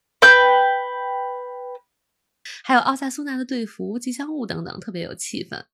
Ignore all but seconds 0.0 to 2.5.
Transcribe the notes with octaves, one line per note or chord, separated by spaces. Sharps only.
B4 G5 G6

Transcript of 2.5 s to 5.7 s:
还有奥萨苏纳的队服、吉祥物等等，特别有气氛。